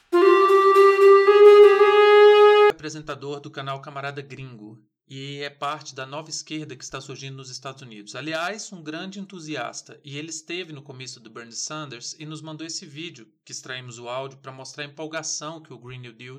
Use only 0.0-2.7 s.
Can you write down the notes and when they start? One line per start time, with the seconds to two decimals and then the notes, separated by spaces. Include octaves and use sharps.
0.13 F4
0.22 G4
0.48 G4
0.75 G4
1.01 G4
1.27 G#4
1.45 G#4
1.62 G4
1.80 G#4